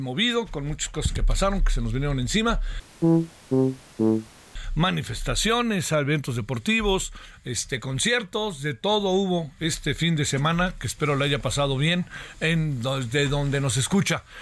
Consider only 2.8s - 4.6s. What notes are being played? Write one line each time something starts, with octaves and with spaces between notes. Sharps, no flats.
E3
C3
A2